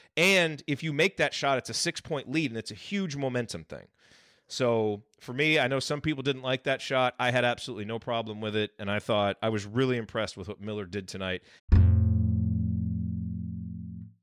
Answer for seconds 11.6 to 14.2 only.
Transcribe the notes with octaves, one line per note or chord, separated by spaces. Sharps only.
F2 A2